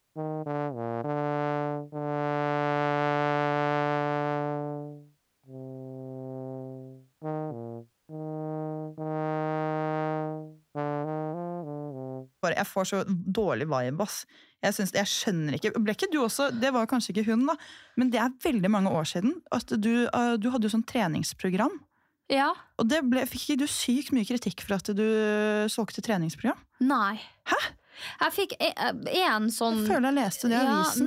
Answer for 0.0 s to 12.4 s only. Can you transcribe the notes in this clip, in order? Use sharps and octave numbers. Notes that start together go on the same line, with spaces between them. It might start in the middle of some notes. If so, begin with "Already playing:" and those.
D#3
D3
A#2
D3
D3
C3
D#3
A#2
D#3
D#3
D3
D#3
F3
D3
C3